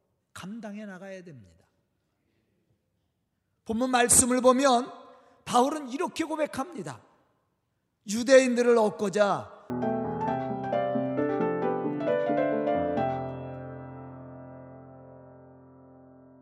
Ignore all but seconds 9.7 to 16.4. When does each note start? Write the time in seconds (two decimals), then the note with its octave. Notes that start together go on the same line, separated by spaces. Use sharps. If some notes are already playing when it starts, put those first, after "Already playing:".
Already playing: E2 B2
9.82 A3 E5 G5
10.05 E2
10.21 A5
10.27 C3 E5 G5
10.50 G3
10.64 G5
10.72 C4 D5 F5
10.95 C3
11.17 D4 A4
11.29 G4
11.39 F3 A4
11.62 B3 G4 B4
11.84 D3
12.00 E5
12.07 D4 B4 D5
12.26 D3 F5
12.37 C5 E5
12.52 A3
12.67 D5 F5
12.75 F2
12.97 C3 E5 G5